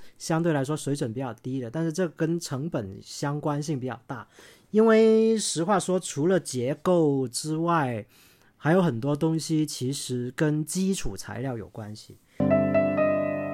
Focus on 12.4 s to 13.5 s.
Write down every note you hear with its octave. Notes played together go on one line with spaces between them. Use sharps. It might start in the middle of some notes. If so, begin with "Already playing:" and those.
Already playing: G2 D3 G3 C4 D5
E5
E5
D#5